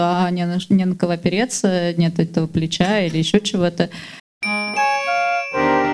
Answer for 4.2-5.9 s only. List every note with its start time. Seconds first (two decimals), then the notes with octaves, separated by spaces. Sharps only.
4.43 G#3 D7
4.77 C#5 G#5 E7
5.08 F5
5.53 E2 D#3 D4 G4 A#4 C5